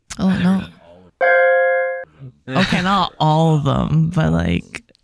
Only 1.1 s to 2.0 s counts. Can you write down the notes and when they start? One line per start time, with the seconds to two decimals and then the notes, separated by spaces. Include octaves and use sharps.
1.21 C5 F5 G#6